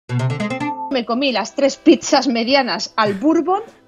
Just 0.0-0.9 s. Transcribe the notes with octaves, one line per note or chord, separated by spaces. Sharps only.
B2
C3
D3
G#3
C4
D4